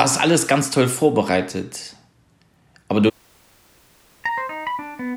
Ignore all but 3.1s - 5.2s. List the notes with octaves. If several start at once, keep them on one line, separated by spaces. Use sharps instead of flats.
A#5
C5
D#4
B5
D4
B3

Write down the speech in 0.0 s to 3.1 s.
hast alles ganz toll vorbereitet. Aber du